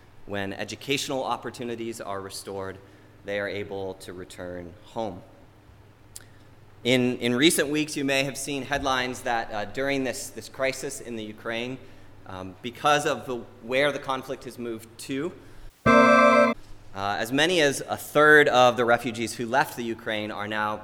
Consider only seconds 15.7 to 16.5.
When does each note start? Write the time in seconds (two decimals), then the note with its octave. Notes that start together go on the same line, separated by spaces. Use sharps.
15.86 A#3 C4 A#4 C5 D5 E5 C6 D6